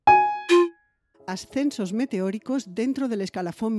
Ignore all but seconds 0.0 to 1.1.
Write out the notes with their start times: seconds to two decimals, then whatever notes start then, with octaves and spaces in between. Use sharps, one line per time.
0.07 G#5
0.49 F4